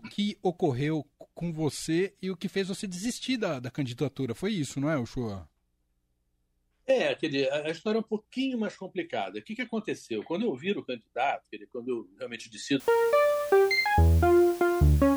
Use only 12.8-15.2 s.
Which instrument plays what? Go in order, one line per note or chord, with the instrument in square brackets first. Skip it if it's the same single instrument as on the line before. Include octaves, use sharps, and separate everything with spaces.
[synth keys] A#4
D5
G4
C7
G#5
E2
F4
F4
D2
C#4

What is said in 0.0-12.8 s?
que ocorreu com você e o que fez você desistir da, da candidatura. Foi isso, não é, Ushua? É, quer dizer, a história é um pouquinho mais complicada. O que, que aconteceu? Quando eu viro candidato, quer dizer, quando eu realmente decido